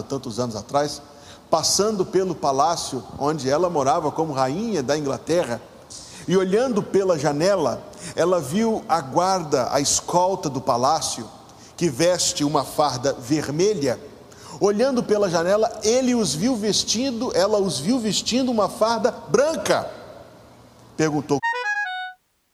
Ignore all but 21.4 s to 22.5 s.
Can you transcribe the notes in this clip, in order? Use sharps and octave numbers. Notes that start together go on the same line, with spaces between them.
A#5
B4
G#5
G#5
F#5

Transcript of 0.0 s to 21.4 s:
há tantos anos atrás, passando pelo palácio onde ela morava como rainha da Inglaterra, e olhando pela janela, ela viu a guarda, a escolta do palácio, que veste uma farda vermelha. Olhando pela janela, ele os viu vestindo, ela os viu vestindo uma farda branca. Perguntou: